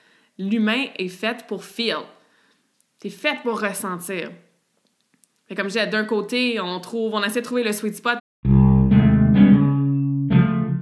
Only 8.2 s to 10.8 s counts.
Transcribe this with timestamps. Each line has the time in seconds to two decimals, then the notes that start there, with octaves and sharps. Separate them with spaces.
8.45 C2
8.91 D#2 C3 G#3 A3
9.34 G3 G#3 B3 C#4
9.52 C#3
10.30 C#3 F3 A3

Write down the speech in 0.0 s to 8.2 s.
l'humain est fait pour feel. C'est fait pour ressentir. Fait comme je disais, d'un côté, on trouve, on essaie de trouver le sweet spot